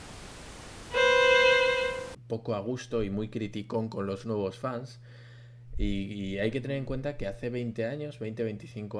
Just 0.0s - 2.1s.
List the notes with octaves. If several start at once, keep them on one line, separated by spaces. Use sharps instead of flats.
B4 C5